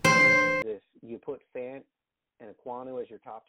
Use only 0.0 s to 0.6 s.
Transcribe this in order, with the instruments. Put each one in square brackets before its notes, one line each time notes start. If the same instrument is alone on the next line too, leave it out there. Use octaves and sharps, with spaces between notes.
[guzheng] C5